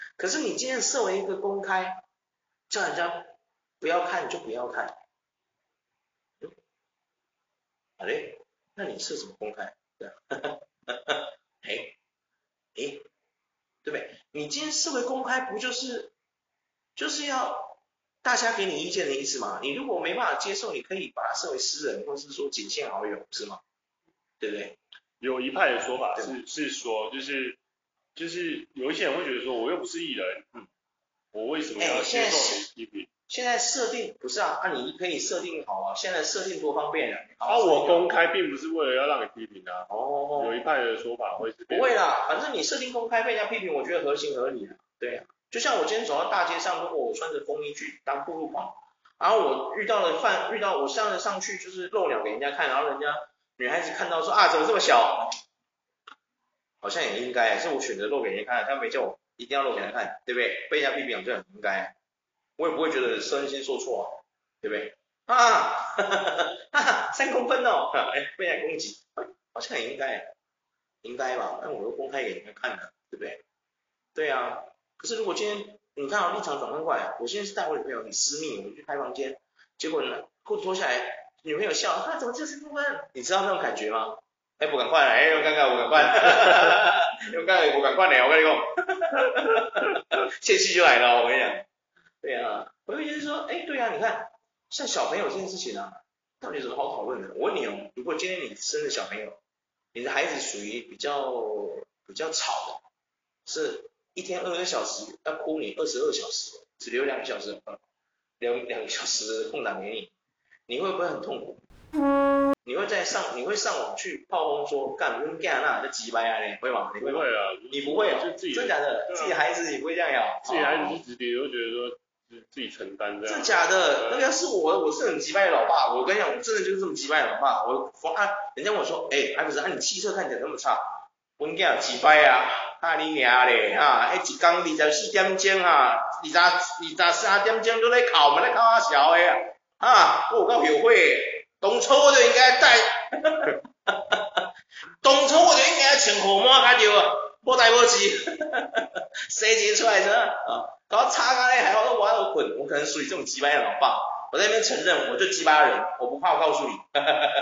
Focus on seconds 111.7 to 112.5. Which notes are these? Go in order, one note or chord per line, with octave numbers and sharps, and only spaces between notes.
D#4
C#4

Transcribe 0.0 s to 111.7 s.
可是你今天设为一个公开，叫人家。不要看就不要看，嗯，好嘞，那你设什么公开？对啊，哎，哎，对不对？你今天设为公开，不就是就是要大家给你意见的意思吗？你如果没办法接受，你可以把它设为私人，或是说仅限好友，是吗？对不对？有一派的说法是是说，就是就是有一些人会觉得说，我又不是艺人，嗯，我为什么要接受你批评？现在设定不是啊，那、啊、你可以设定好啊。现在设定多方便啊。啊，我公开并不是为了要让你批评啊。哦。有一派的说法会是。不会啦，反正你设定公开被人家批评，我觉得合情合理啊。对啊，就像我今天走到大街上，如果我穿着风衣去当暴露狂，然后我遇到了犯，遇到我上了上去就是露鸟给人家看，然后人家女孩子看到说啊，怎么这么小？好像也应该，是我选择露给人家看，他没叫我一定要露给人家看，对不对？被人家批评就很应该。我也不会觉得身心受挫啊，对不对？啊，哈哈哈，哈三公分哦，哎，被人攻击，好像也应该，应该吧？那我都公开给人家看的，对不对？对啊，可是如果今天你看好立场转换过来，我现在是带我女朋友很私密，我们去开房间，结果呢，裤子脱下来，女朋友笑，啊，怎么就三公分？你知道那种感觉吗？哎，不敢换，哎，又尴尬，我敢换，我刚刚我敢换 的，我跟你讲， 泄气就来了，我跟你讲。对啊，我就觉得说，哎，对啊，你看，像小朋友这件事情啊，到底有什么好讨论的？我问你哦，如果今天你生的小朋友，你的孩子属于比较比较吵的，是一天二十个小时要哭你二十二小时，只留两个小时，两两个小时的空档给你，你会不会很痛苦？